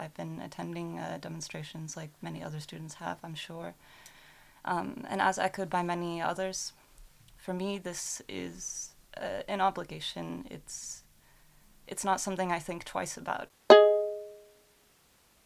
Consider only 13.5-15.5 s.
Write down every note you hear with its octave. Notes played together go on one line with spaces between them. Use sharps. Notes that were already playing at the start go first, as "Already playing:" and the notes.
G#4 D#5